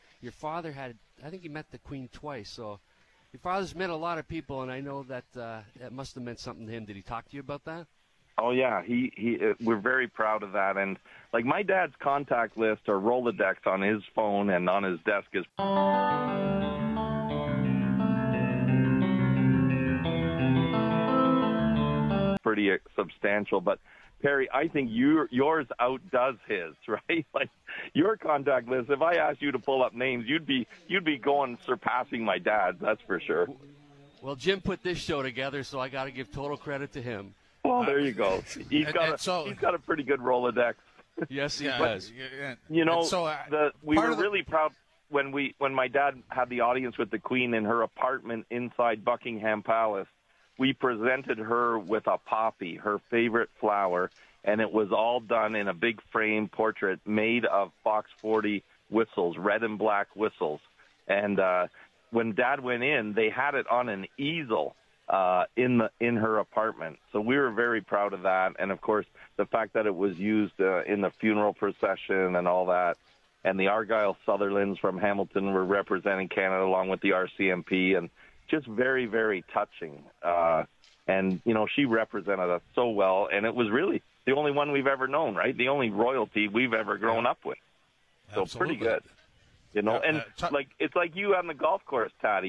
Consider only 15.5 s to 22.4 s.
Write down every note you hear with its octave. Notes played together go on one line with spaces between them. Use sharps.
G3
D4
B3
D3
G3
D2
D3
D2
A3
D2
D3
C2
B2
C2
A3
C2
B2
C2
C3
C2
F#3
C2
C3
E2
C3
E2
E3
E2
C3
E3
A3
E3
C4
E3
A3
D2
D3
D2
G3